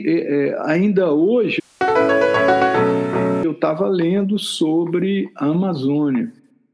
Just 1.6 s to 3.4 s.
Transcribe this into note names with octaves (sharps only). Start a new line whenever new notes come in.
F#4
A4
A2 A3 C#4 E4 B4
C#5
B4
A2 A3 C#4 E4 C#5
F#4
F#4
B2 F#3 A3 C#4 A4
B2 F#3 A3 C#4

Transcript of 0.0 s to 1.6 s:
é, ainda hoje